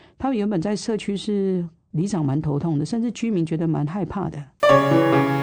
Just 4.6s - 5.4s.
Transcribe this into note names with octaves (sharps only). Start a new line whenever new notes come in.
D5
C#3 C#5
E3
C#3